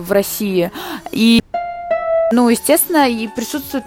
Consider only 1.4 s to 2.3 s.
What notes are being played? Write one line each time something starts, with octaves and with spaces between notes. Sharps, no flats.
F5
E5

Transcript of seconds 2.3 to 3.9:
ну, естественно, и присутствует